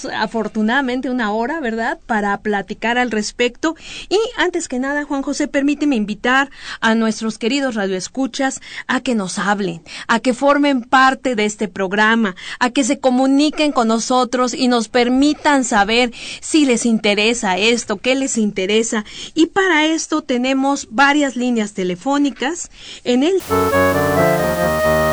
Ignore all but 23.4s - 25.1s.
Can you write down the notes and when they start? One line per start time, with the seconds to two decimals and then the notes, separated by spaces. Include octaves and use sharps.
23.50 F#2 A4
23.72 F#2 C#5
23.94 D3 D5
24.16 F3 E5
24.38 D#2 D#5
24.60 D#2
24.83 D#2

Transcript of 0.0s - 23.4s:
afortunadamente una hora, ¿verdad?, para platicar al respecto. Y antes que nada, Juan José, permíteme invitar a nuestros queridos radioescuchas a que nos hablen, a que formen parte de este programa, a que se comuniquen con nosotros y nos permitan saber si les interesa esto, qué les interesa. Y para esto tenemos varias líneas telefónicas en el